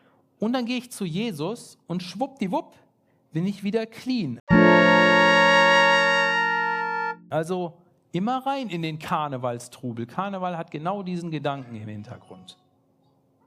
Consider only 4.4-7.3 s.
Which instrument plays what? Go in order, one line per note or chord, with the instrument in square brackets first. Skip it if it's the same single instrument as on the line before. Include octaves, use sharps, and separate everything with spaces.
[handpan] F3 A3 D4 [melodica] A#4 A5 [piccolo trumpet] C#5 [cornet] A#5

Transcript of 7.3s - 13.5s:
Also immer rein in den Karnevalstrubel. Karneval hat genau diesen Gedanken im Hintergrund.